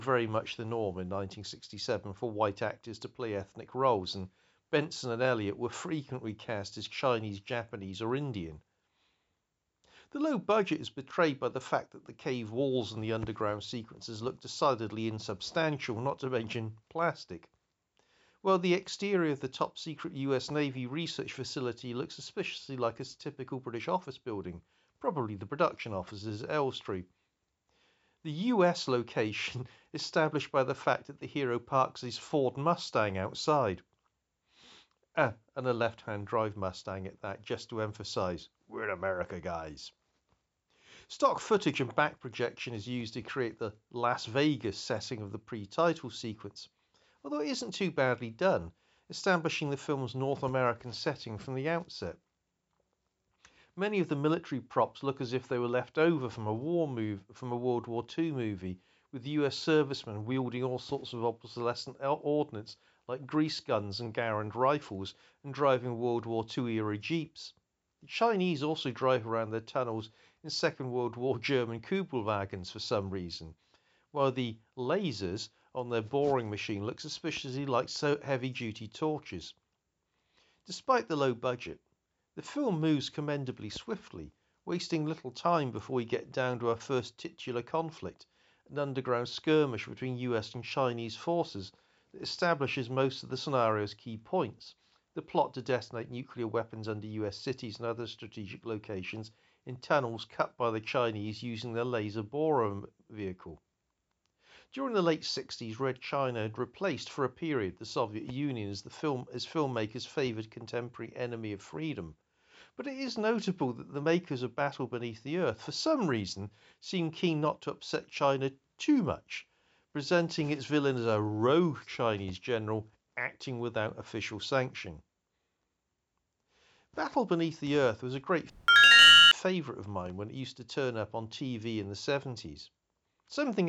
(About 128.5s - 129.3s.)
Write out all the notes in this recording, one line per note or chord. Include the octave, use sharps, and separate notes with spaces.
F6
G#6
F7
A#6
F#7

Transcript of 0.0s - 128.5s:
very much the norm in 1967 for white actors to play ethnic roles, and Benson and Elliott were frequently cast as Chinese, Japanese, or Indian. The low budget is betrayed by the fact that the cave walls and the underground sequences look decidedly insubstantial, not to mention plastic. While the exterior of the top secret US Navy research facility looks suspiciously like a typical British office building, probably the production offices at Elstree. The US location established by the fact that the hero parks his Ford Mustang outside. Ah, and a left hand drive Mustang at that, just to emphasise we're in America, guys. Stock footage and back projection is used to create the Las Vegas setting of the pre title sequence, although it isn't too badly done, establishing the film's North American setting from the outset. Many of the military props look as if they were left over from a war move from a World War II movie, with US servicemen wielding all sorts of obsolescent ordnance like grease guns and Garand rifles and driving World War II era jeeps. The Chinese also drive around their tunnels in Second World War German Kübelwagens for some reason, while the lasers on their boring machine look suspiciously like so heavy duty torches. Despite the low budget, the film moves commendably swiftly, wasting little time before we get down to our first titular conflict, an underground skirmish between US and Chinese forces that establishes most of the scenario's key points the plot to detonate nuclear weapons under US cities and other strategic locations in tunnels cut by the Chinese using their laser borer vehicle. During the late 60s, Red China had replaced for a period the Soviet Union as the film as filmmakers' favored contemporary enemy of freedom. But it is notable that the makers of Battle Beneath the Earth, for some reason, seem keen not to upset China too much, presenting its villain as a rogue Chinese general acting without official sanction. Battle Beneath the Earth was a great